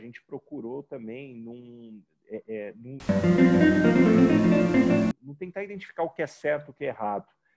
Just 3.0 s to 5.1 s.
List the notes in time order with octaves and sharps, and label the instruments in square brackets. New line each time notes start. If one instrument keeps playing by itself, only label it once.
[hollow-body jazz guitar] G2
F3
F3 C4
G2
D#4
G2
F3 A#3
C4
F3
A3
A2 C4
A2 D#4
F3
D4
F3
A2 C4
A2 D4